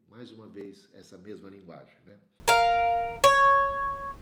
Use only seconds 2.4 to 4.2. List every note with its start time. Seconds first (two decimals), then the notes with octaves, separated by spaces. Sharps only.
2.48 A#4 F5
3.24 C#5